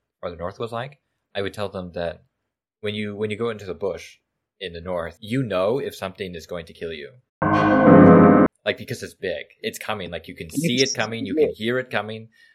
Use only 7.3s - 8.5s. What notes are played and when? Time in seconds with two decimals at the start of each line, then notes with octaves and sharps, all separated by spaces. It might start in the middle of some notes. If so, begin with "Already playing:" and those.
7.42 G#1
7.71 C4
7.81 B3
7.87 G2 F3 G#3 C4
8.01 C4 D#4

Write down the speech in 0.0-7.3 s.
farther north was like i would tell them that when you when you go into the bush in the north you know if something is going to kill you